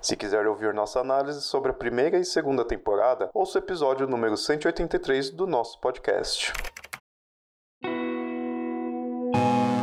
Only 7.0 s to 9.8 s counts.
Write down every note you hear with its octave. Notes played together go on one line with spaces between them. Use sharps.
B3 E4 F#4
G#2 B2 G#5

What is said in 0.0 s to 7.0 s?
Se quiser ouvir nossa análise sobre a primeira e segunda temporada, ouça o episódio número 183 do nosso podcast.